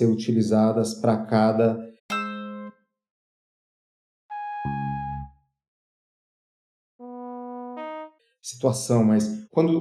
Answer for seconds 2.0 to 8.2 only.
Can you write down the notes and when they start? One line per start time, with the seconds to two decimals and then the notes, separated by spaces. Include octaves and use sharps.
2.10 G#3 C5 E6
4.32 G#5
4.65 C#2
7.00 B3
7.77 D#4